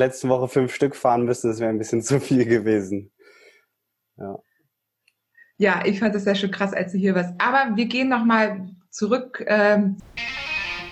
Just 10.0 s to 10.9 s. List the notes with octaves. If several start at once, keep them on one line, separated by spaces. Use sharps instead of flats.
A#3
C4
C#4
D#4
G3
F3